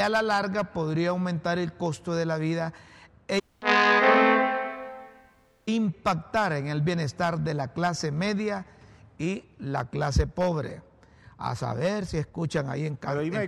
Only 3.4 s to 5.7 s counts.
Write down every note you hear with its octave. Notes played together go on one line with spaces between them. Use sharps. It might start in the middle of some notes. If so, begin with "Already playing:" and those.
G#3 B3
A3 C4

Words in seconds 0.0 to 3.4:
a la larga podría aumentar el costo de la vida e